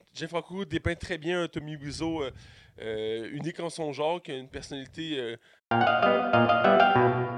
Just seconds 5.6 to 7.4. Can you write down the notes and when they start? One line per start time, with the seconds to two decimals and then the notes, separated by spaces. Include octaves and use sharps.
5.71 A#2 F5 G5
5.81 F#5
5.87 D#5 F5
6.02 G3 B3 D#5 F5
6.33 A#2 D#5 F5
6.49 D#5 F5
6.64 G3 B3 E5 F#5
6.80 F5 G5
6.96 B2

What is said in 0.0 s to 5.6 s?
Jean Franco dépeint très bien un Tommy Wiseau euh, euh, unique en son genre, qui a une personnalité